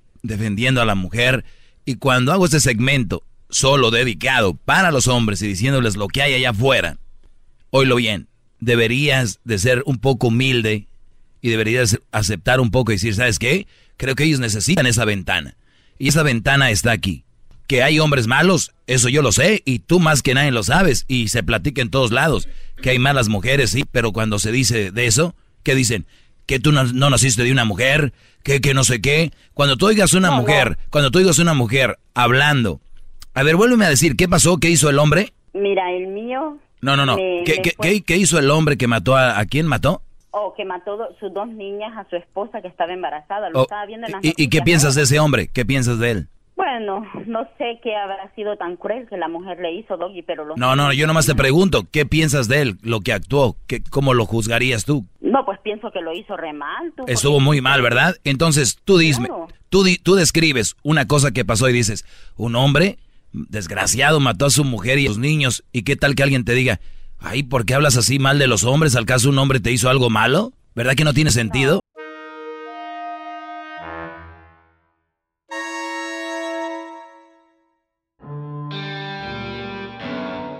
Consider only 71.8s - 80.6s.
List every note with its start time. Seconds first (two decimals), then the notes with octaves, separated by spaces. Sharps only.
71.97 D#4 A#4
72.66 F5
73.79 E2
75.51 E4 C#5 A#5
78.21 D3
78.72 G3
79.18 C#2 A#2
80.01 F#2 D3 B3 C#4